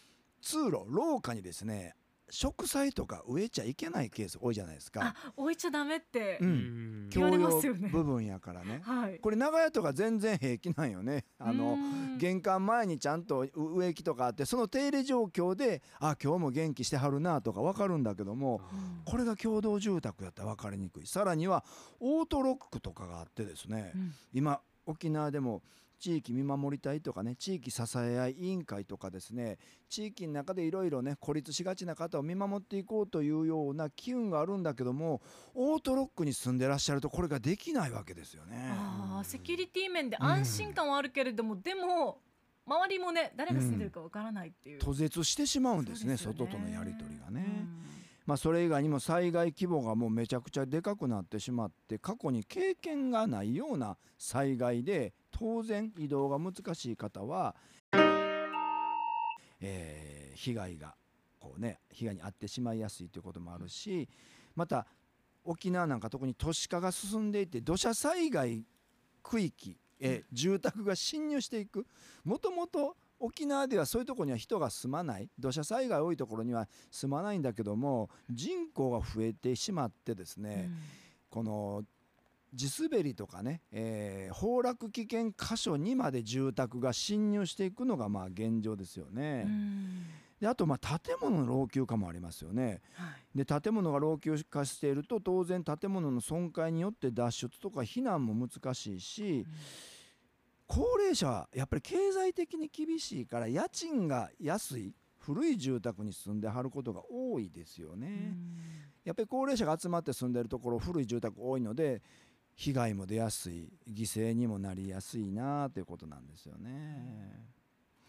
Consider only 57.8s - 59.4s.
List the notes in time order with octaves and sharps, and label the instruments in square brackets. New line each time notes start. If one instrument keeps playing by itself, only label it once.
[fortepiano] G3 D#4 [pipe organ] D#5
[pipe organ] A5 A#5